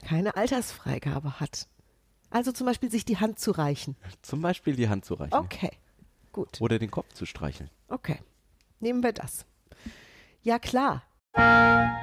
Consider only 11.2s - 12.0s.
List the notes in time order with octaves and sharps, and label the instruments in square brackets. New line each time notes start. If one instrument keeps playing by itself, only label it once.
[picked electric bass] D#1 A#1 A#3 [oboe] A#4 [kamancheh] F5 G#5